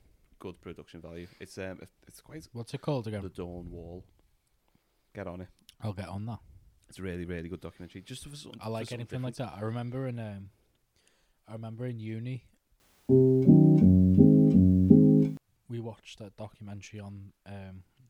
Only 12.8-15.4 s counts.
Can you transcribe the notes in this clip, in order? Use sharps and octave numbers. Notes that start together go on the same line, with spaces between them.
C3
D#3 F#3 C#4
F#2
D#3 G#3 C4
F#2
D#3 G#3 C4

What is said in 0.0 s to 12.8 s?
good production value. It's um it's quite What's it called again? the Dawn Wall. Get on it. I'll get on that. It's a really really good documentary. Just for some, I like anything like that. I remember in um, I remember in uni,